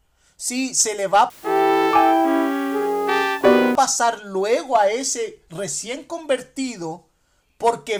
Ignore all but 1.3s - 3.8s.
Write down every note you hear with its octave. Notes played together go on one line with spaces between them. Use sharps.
E3 E4 G4 A4
E4 G5 G#5 D6
C#4 G4
F#2 G#4
G4 A5
D#3 F3 B3 C4 F#4 G4 B4 D5